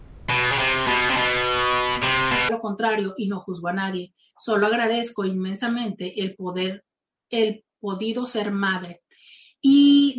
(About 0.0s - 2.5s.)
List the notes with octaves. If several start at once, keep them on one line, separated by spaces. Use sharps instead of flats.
B2
C#3
C3
B2
C3
B2
C3
B2